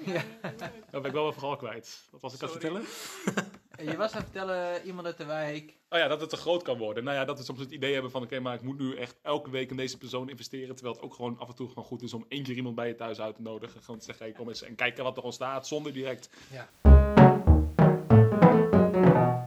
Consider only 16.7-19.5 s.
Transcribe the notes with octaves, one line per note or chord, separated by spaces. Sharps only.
C#2 G#3
C#3 F#3 A3
D#2
D#3 F#3
A2 A3
G#3
E3 B3
A3
F#2 G#3
F#3
C#3 E3
B2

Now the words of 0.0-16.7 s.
Ja. Dan ben ik wel een verhaal kwijt. Wat was ik aan het vertellen? En je was aan het vertellen, iemand uit de wijk. Oh ja, dat het te groot kan worden. Nou ja, dat we soms het idee hebben van... oké, maar ik moet nu echt elke week in deze persoon investeren... terwijl het ook gewoon af en toe gewoon goed is om één keer iemand bij je thuis uit te nodigen. Gewoon te zeggen, hey, kom eens en kijken wat er ontstaat... zonder direct Ja.